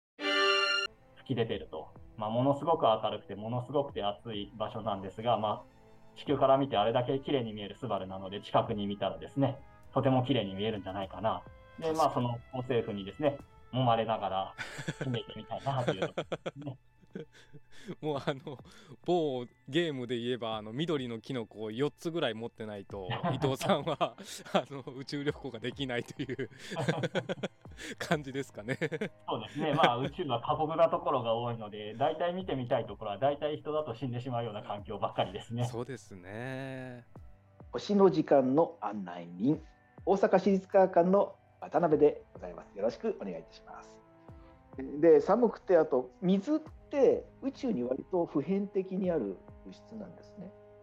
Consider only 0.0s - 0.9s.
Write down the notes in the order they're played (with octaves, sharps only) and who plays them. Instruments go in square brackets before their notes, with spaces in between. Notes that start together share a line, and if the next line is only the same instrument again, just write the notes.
[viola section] D4 G4 D5 [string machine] F6